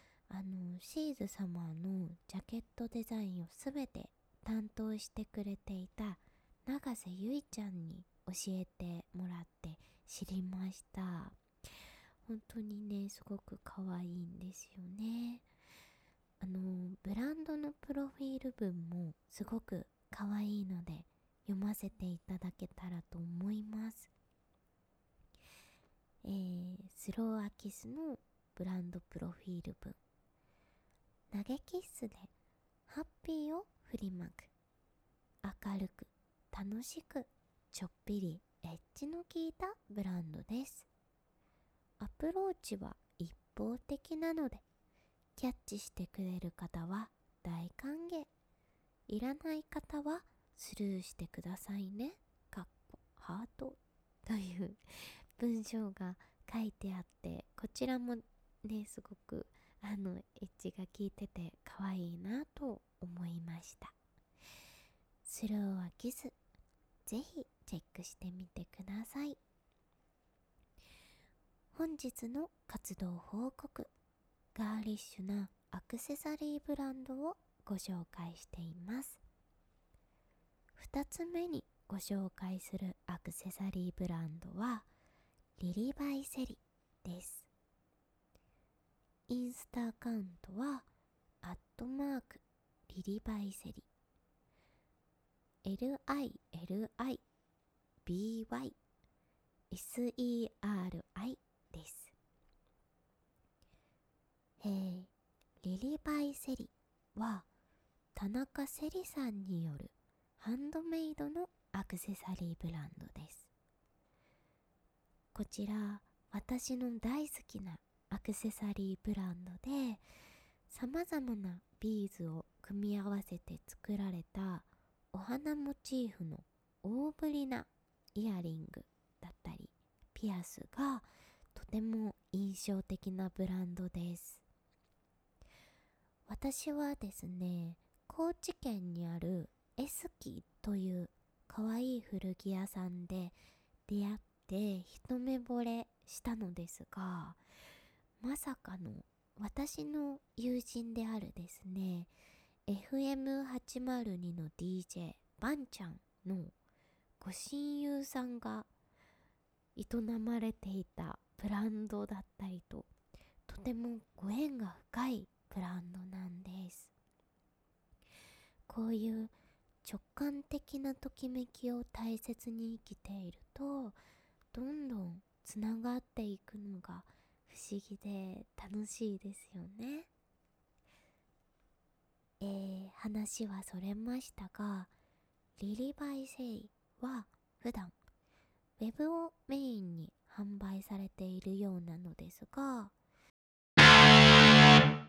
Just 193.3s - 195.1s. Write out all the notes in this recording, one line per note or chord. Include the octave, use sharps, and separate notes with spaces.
D2